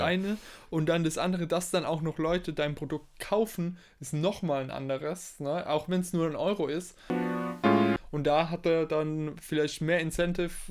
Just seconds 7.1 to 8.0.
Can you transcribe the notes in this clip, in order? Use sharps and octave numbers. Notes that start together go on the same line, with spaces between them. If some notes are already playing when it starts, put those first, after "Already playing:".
Already playing: F3 B3 D4 F#4
A2 G#3 C#4 F4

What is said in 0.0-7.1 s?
eine. Und dann das andere, dass dann auch noch Leute dein Produkt kaufen, ist nochmal ein anderes. Ne? Auch wenn es nur ein Euro ist.